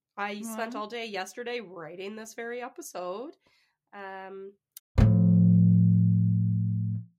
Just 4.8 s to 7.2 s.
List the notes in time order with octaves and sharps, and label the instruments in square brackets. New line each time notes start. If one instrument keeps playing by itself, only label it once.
[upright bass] A2 F3